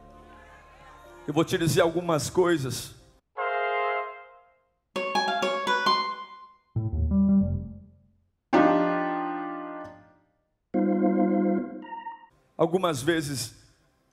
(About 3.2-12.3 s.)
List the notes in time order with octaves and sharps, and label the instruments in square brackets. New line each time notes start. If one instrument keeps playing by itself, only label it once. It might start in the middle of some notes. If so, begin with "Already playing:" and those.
[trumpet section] G#4 A#4 C5 E5 F5
[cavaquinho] C#5
G#5
F5
C#5
B4
C6
[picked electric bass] A2
D#2
G3
G3
F1
[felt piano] F3 D4 D#4 F4 G4
[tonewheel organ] G3 B3 D#4 F4 C5 F5
A#5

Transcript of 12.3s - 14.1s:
Algumas vezes